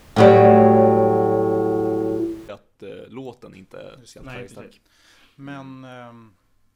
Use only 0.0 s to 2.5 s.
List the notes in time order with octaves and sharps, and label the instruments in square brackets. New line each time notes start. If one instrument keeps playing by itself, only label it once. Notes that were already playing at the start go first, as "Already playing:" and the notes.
[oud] A2 F#3 G3